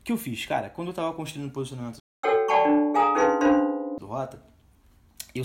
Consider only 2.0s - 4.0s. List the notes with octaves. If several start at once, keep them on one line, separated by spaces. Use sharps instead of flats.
F#4 A4 C#5 F#5 G5 E6
D5 F#5 G5 A5 B5 C#6
D4
G#4 F5 G#5 A#5 D#6
C#4 D#4 G#4 B4 F5 C6
C#4 D4 C5 F5 B5 C6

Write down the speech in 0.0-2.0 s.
que eu fiz, cara, quando eu estava construindo o posicionamento